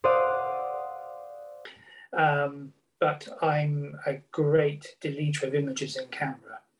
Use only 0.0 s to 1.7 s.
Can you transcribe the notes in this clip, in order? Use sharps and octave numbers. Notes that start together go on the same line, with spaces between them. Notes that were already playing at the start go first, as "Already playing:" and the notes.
C5 D5 F5 F#5 D#6 E6